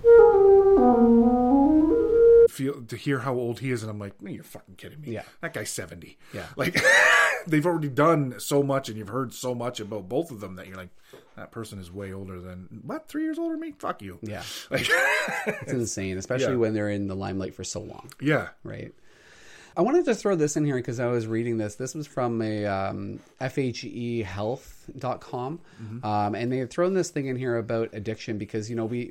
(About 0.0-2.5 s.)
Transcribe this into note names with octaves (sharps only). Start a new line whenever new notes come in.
A#4
G#4
G4
G4
B3
A#3
B3
C#4
D#4
E4
A#4
G#4
A#4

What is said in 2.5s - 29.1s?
feel to hear how old he is and i'm like no, you're fucking kidding me Yeah. that guy's 70 Yeah. like they've already done so much and you've heard so much about both of them that you're like that person is way older than what three years older than me fuck you Yeah. like It's insane, especially Yeah. when they're in the limelight for so long. yeah right? I wanted to throw this in here because I was reading this. This was from a um, FHEHealth.com. Um, and they had thrown this thing in here about addiction because, you know, we,